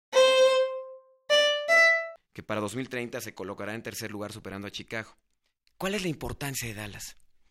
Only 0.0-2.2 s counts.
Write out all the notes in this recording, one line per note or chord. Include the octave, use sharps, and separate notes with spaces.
C5
D5
E5